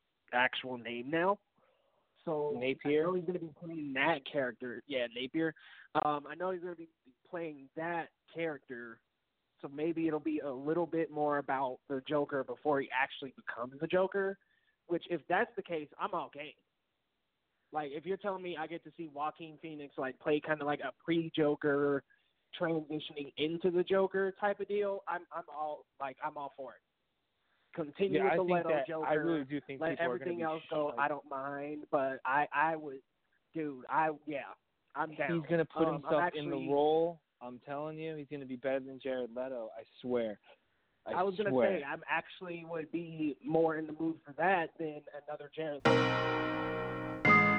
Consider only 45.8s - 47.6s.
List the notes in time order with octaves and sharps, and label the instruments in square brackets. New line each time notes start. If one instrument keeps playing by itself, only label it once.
[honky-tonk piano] B1 C4 A#4
[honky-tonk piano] A1 G#3 [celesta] D#6 C7